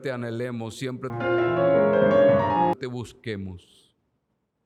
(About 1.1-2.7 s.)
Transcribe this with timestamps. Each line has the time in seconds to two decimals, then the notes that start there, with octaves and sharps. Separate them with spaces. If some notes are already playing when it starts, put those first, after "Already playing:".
Already playing: A#2
1.20 C4 F4 F5
1.38 E4 E5
1.47 E3
1.56 C#4 C#5
1.75 G#3 A#4
1.93 C5
2.02 G2
2.11 C#4 C#5
2.29 G2
2.39 A#5
2.50 G#5
2.56 F3